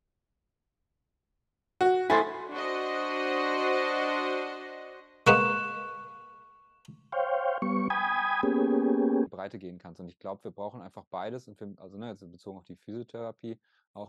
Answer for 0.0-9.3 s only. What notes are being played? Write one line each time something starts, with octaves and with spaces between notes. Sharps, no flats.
F#4
E4 A4 C5 G#5
D4 F#4 C5 D#5
G#3 A#3 B3 C#6 F#6 E7
C5 C#5 F5 G5
G3 B3 C#6
G5 G#5 B5 D#6 G#6
A#3 B3 C#4 G4 G#4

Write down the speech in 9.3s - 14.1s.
Breite gehen kannst. Und ich glaube, wir brauchen einfach beides und wir also, ne, jetzt bezogen auf die Physiotherapie auch